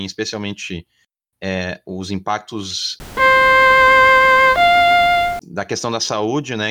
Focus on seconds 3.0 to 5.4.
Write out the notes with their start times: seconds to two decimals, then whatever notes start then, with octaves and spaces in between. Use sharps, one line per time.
3.19 C5
4.58 F5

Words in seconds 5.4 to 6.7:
da questão da saúde, né,